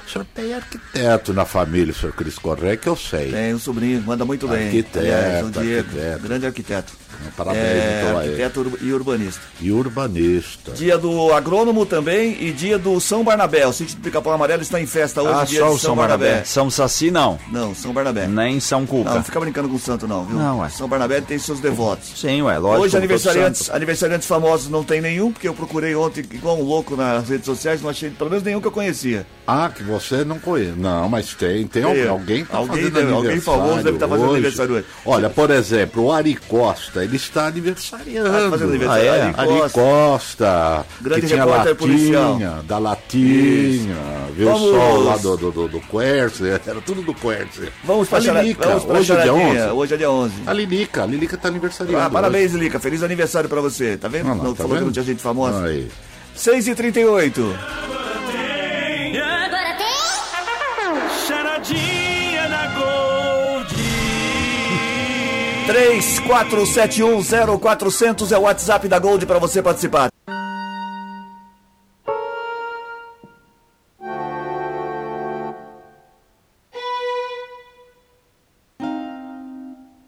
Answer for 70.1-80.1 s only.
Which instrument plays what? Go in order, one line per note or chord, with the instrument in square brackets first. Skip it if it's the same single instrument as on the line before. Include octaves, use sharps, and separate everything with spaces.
[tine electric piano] G3 F#6 [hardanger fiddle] A#5
[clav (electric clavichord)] A4 C#5 [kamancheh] A#4 F6
[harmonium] D2 F3 A3 F#4 G5
[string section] B4
[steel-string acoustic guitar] C4 D#4 F5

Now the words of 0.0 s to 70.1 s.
O senhor tem arquiteto na família, o senhor Cris Corrêa, que eu sei. Tem um sobrinho, manda muito bem. Arquiteto, Aliás, Diego, arquiteto. grande arquiteto. Parabéns, é, então, arquiteto ur- e urbanista. E urbanista. Dia do agrônomo também e dia do São Barnabé. O sítio do Pica-Pau Amarelo está em festa hoje, Ah, dia só de o São Barnabé. São Saci, não. Não, São Barnabé. Nem São Cuca. Não, não fica brincando com o santo não, viu? Não, ué. São Barnabé tem seus devotos. Sim, ué, lógico. Hoje aniversariantes, aniversariantes famosos não tem nenhum, porque eu procurei ontem igual um louco nas redes sociais, não achei pelo menos nenhum que eu conhecia. Ah, que você não conhece. Não, mas tem. Tem alguém, Eu. alguém tá Alguém deve- alguém famoso deve tá fazendo hoje. aniversário hoje. Olha, por exemplo, o Ari Costa, ele está aniversariando. Tá fazendo aniversário. Ah, é? Ari Ari Costa. Costa, Grande que tinha latinha, policial. da latinha, viu Vamos- só lá do, do, do, do Quercy, era tudo do Quercy. Vamos pra, Lilica, hoje é dia charadinha. 11. Hoje é dia 11. A Lilica, a Lilica tá aniversariando. Ah, parabéns, Lica. Feliz aniversário pra você. Tá vendo? hoje. Ah, lá, não tá falou que vendo? não tinha gente famosa. Aí. 6h38. 34710400 é o WhatsApp da Gold pra você participar.